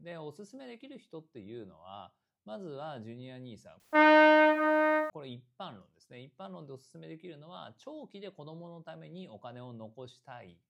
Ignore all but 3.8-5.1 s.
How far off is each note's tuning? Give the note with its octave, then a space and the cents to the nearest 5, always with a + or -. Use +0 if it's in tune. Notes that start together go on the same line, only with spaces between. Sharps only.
D#4 -20
D#4 -20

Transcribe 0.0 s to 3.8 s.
で、おすすめできる人っていうのは、まずはジュニア NISA。